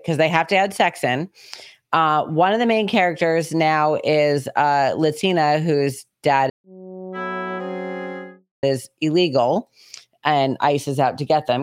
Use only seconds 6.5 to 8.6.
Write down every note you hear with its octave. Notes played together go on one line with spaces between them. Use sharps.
F#3
A2 B3 E4
C4 C#4 G#4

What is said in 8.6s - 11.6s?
is illegal, and ICE is out to get them